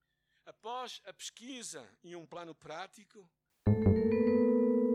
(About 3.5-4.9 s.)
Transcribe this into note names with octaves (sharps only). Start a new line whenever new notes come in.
G#2 A3 A4
G2 A3 A4
A#3 A#4
B3 B4
B3 B4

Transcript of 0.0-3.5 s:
após a pesquisa e um plano prático,